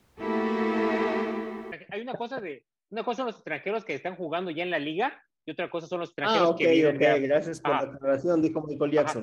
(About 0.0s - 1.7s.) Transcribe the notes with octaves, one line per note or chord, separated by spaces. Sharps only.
A3 A#3 E4 F#4 G4 A4